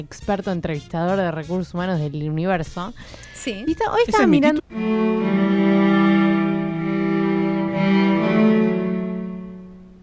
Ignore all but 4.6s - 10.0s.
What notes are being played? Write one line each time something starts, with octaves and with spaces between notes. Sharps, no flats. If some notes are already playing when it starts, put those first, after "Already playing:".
F#3 A3
E3 G3
E3 G3
E3 G3
F#3 A3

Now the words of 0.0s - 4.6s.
experto entrevistador de recursos humanos del universo. Sí. Y está- hoy Ese estaba es mi mirando.